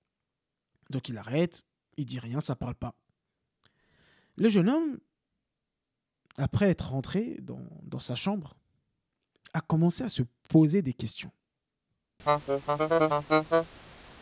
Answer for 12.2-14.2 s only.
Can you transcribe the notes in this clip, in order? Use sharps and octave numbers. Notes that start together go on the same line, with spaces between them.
D3
C#3
D3
D#3
E3
D#3
D3
D#3
E3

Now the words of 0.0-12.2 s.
Donc il arrête, il dit rien, ça parle pas. Le jeune homme, après être rentré dans, dans sa chambre, a commencé à se poser des questions.